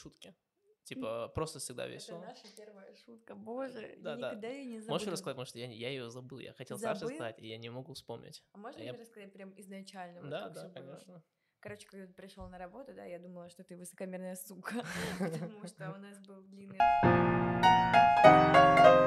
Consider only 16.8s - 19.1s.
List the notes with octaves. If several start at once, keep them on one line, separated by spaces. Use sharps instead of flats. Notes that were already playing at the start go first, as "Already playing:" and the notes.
Already playing: F5 G#5
C2 A#2 F3
F#5 A#5
F5 G#5
G#5
F2 C3 D#3 D#5 F#5
C#5 F5
F5
C5 D#5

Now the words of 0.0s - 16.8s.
шутки. Типа, просто всегда Это весело. наша первая шутка, боже, Да, я да. никогда ее не забуду. Можешь рассказать, потому что я, я ее забыл. Я хотел Саше Забыл? сказать, и я не могу вспомнить. А можно А я- рассказать прям изначально? вот да, да, было? конечно. Короче, когда ты пришел на работу, да, я думала, что ты высокомерная сука, потому что у нас был длинный